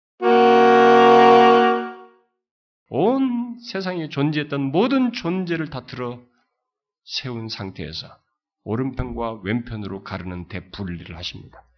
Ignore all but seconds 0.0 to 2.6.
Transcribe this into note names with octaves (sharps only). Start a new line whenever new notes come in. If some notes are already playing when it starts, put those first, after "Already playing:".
A#3 F#4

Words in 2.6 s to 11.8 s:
온 세상에 존재했던 모든 존재를 다 들어 세운 상태에서 오른편과 왼편으로 가르는 대분리를 하십니다.